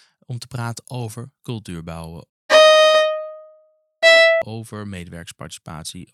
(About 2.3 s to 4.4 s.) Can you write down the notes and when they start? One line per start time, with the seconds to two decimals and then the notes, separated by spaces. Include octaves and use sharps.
2.51 D#5
4.04 E5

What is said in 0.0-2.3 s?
om te praten over cultuur bouwen.